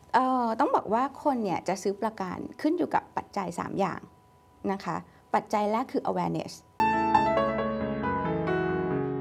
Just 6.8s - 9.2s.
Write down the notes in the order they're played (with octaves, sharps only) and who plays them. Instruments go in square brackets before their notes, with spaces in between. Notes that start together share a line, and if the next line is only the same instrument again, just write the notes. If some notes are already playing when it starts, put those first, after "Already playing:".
Already playing: [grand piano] E2 C#3 A3 E4 [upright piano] A5
[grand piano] E4
[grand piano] C#2 [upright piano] A5
[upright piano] E5
[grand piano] A3 [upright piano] C#5
[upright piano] E5
[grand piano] A3 [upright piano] C#5
[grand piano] C#2
[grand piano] F#2 [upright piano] B4
[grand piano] E3 [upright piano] A4
[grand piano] E4 [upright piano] F#4
[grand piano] F#2
C#3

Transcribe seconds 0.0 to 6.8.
ต้องบอกว่าคนเนี่ยจะซื้อประกันขึ้นอยู่กับปัจจัย 3 อย่าง นะคะ ปัจจัยแรกคือ awareness